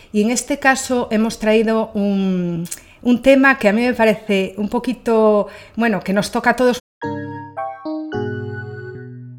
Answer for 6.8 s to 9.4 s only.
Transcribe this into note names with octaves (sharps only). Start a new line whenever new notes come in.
G#2 C#3 D4 A#4 A#5 G#6
E5 G5 C#6
D#4
G#2 B2 F#4 G#4 F#6
B2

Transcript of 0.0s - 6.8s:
Y en este caso hemos traído un un tema que a mí me parece un poquito, bueno, que nos toca a todos